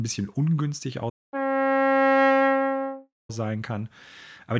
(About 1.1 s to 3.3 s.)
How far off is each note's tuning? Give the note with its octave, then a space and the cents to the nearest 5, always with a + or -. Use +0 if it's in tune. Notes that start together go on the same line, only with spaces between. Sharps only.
C#4 -45